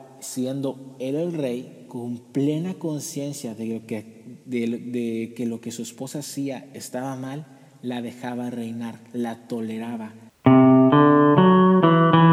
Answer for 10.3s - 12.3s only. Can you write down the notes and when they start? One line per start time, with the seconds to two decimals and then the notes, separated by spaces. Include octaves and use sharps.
10.46 C3
10.92 D3
11.38 F#3
11.83 E3
12.13 E3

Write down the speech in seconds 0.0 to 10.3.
siendo él el rey, con plena conciencia de, de, que lo que su esposa hacía estaba mal, la dejaba reinar, la toleraba,